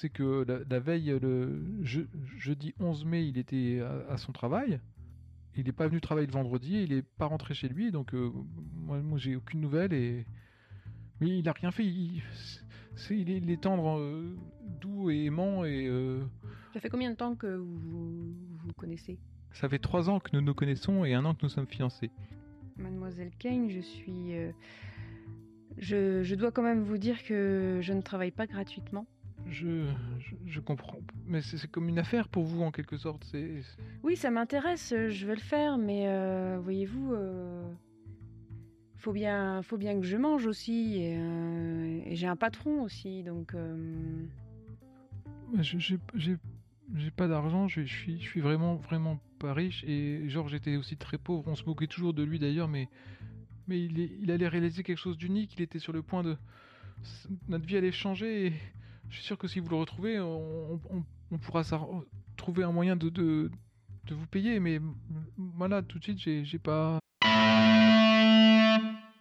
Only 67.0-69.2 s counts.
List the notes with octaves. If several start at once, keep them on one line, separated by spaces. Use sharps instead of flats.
A3 B5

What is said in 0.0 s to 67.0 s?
c'est que la, la veille, le je- jeudi 11 mai, il était à, à son travail. Il n'est pas venu travailler le vendredi, il n'est pas rentré chez lui, donc euh, moi, moi j'ai aucune nouvelle et Mais il a rien fait. Il, est, tendre, euh, doux et aimant. Et, euh, Ça fait combien de temps que vous vous connaissez? Ça fait trois ans que nous nous connaissons et un an que nous sommes fiancés. Mademoiselle Kane, je suis. Euh, je, je, dois quand même vous dire que je ne travaille pas gratuitement. Je, je, comprends. Mais c'est comme une affaire pour vous, en quelque sorte. C'est... Oui, ça m'intéresse, je veux le faire, mais voyez-vous faut bien, faut bien que je mange aussi. Et, euh, j'ai un patron aussi, donc. Euh... J'ai pas d'argent, je suis, je suis vraiment, vraiment pas riche. Et Georges était aussi très pauvre. On se moquait toujours de lui d'ailleurs, mais, mais il, il allait réaliser quelque chose d'unique. Il était sur le point de. Notre vie allait changer. Et je suis sûr que si vous le retrouvez, on, on, pourra trouver un moyen de, de de vous payer, mais voilà, tout de suite, j'ai pas.